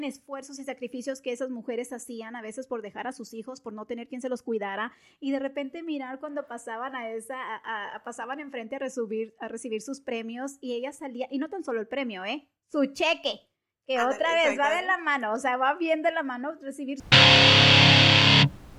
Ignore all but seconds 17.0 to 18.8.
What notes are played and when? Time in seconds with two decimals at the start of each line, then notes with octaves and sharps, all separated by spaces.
17.13 C#2 G#2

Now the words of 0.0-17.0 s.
esfuerzos y sacrificios que esas mujeres hacían a veces por dejar a sus hijos, por no tener quien se los cuidara, y de repente mirar cuando pasaban a esa, a, pasaban enfrente a recibir, a recibir sus premios, y ella salía, y no tan solo el premio, ¿eh? Su cheque que otra vez va de la mano, o sea, va bien de la mano recibir